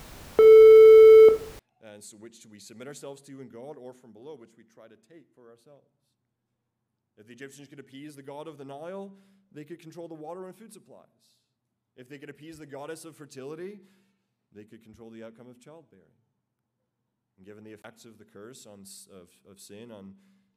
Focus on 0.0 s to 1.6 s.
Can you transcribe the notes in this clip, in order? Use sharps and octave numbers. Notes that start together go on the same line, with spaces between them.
A4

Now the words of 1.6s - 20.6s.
and so which do we submit ourselves to in God, or from below, which we try to take for ourselves. If the Egyptians could appease the god of the Nile, they could control the water and food supplies. If they could appease the goddess of fertility, they could control the outcome of childbearing. And given the effects of the curse on, of, of sin on